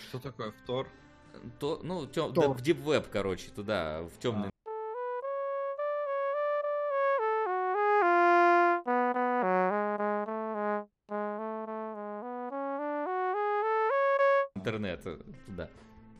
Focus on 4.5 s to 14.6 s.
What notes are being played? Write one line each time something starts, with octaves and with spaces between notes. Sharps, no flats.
A4
B4
C#5
D5
C#5
D5
D5
C#5
A4
F#4
G#4
F4
B3
B3
F#3
G#3
G#3
A3
G#3
G#3
A3
A3
G#3
B3
C#4
D4
F#4
G#4
A4
C#5
C#5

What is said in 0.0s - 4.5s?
Что такое в Тор? То, ну, тем, да, в Deep Web, короче, туда, в темный а.